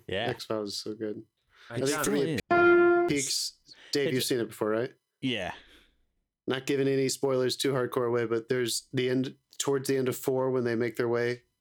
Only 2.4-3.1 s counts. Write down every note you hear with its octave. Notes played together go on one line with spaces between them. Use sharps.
F4